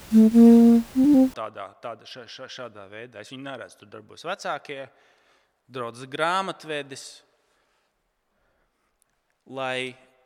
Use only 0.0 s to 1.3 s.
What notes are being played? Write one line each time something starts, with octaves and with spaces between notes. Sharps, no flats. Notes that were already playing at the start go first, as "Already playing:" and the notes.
A3
A#3
C4
D4
C4